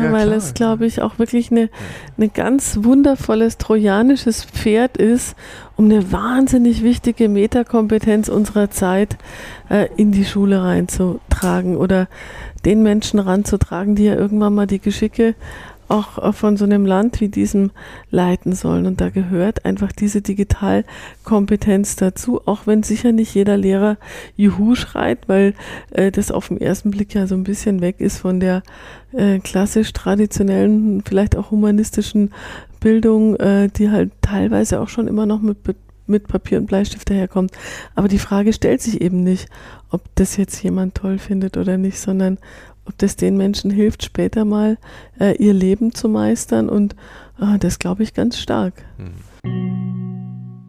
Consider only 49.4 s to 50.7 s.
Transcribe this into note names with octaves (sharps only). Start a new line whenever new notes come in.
B2 F#3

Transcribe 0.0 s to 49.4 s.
Ja, weil klar, es, glaube ich, auch wirklich eine, eine ganz wundervolles trojanisches Pferd ist, um eine wahnsinnig wichtige Metakompetenz unserer Zeit äh, in die Schule reinzutragen oder den Menschen ranzutragen, die ja irgendwann mal die Geschicke auch von so einem Land wie diesem leiten sollen. Und da gehört einfach diese Digitalkompetenz dazu, auch wenn sicher nicht jeder Lehrer Juhu schreit, weil äh, das auf den ersten Blick ja so ein bisschen weg ist von der äh, klassisch traditionellen, vielleicht auch humanistischen Bildung, äh, die halt teilweise auch schon immer noch mit mit Papier und Bleistift daherkommt. Aber die Frage stellt sich eben nicht, ob das jetzt jemand toll findet oder nicht, sondern ob das den Menschen hilft, später mal äh, ihr Leben zu meistern. Und äh, das glaube ich ganz stark. Hm.